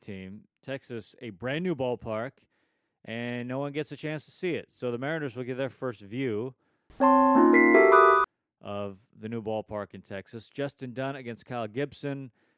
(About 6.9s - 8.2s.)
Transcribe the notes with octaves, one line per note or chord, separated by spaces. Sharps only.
C4 C#5 A5 C6
A#3 C#4 D#4 F4
A#4 B6 C7
F#4 G4 A4 A#4 E5
B5 D6 D#6 F#6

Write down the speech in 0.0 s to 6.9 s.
team? Texas, a brand new ballpark and no one gets a chance to see it. So the Mariners will get their first view